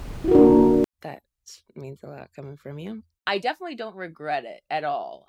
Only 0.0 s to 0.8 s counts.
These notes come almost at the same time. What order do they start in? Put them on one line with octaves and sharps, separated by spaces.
E4 F#4 A#4 D4 A#3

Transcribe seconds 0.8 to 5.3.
That means a lot coming from you. I definitely don't regret it at all.